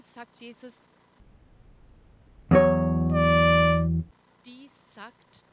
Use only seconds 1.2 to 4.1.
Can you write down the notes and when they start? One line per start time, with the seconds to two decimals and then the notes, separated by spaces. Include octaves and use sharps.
2.51 E2 F#3 C#5
3.12 D5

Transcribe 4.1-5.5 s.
dies sagt